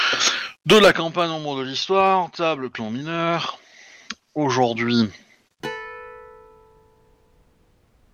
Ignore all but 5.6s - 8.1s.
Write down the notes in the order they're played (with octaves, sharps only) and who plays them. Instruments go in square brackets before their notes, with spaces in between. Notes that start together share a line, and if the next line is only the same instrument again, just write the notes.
[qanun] A4 B4